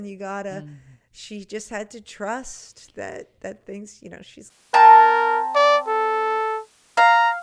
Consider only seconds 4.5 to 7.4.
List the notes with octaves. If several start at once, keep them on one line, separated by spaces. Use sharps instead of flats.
C4 A#4 A5 A#5
D5
A4
F5 A#5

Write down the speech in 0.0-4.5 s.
and you gotta mm-hmm. She just had to trust that that things you know she's